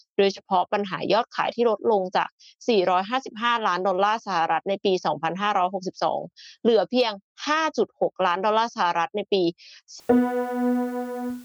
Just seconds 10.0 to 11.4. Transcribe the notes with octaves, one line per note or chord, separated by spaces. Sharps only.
B3